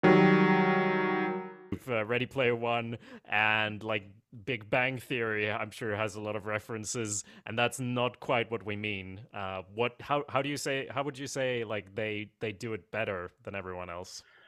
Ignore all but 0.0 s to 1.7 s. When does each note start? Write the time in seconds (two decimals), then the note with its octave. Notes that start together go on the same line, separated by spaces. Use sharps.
0.03 D#3 F#3 G3